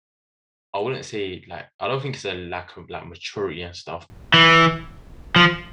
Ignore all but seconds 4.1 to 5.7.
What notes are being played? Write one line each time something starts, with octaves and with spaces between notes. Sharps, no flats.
E3
F3